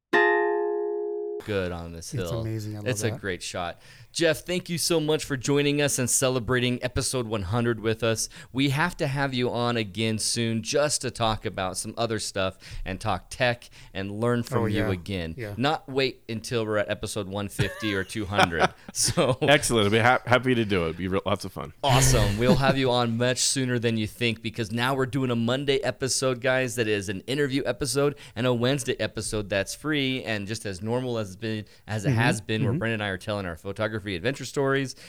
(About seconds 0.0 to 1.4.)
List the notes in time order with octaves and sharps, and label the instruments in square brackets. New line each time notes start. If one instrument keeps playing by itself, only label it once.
[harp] F4 G#4 A5 A#6